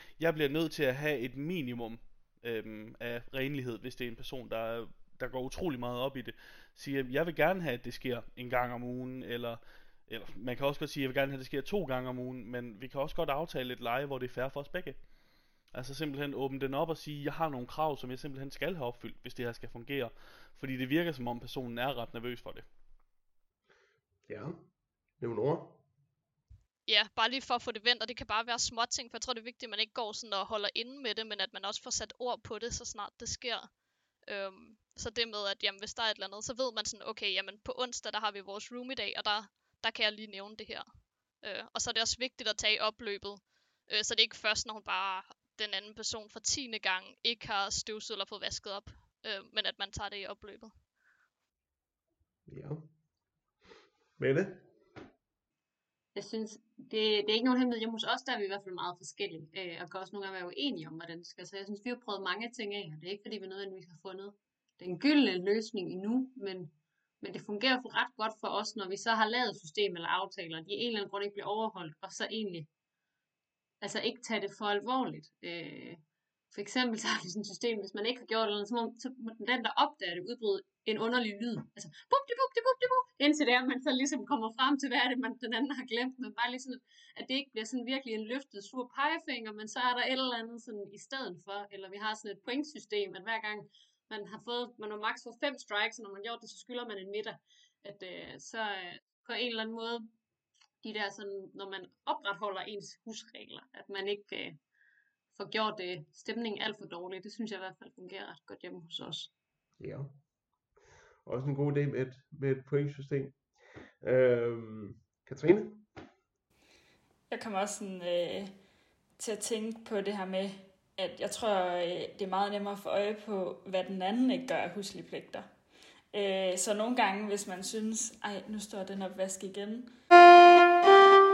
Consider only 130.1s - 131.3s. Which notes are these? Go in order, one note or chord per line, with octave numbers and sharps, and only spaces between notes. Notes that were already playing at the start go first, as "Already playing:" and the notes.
Already playing: F4
G4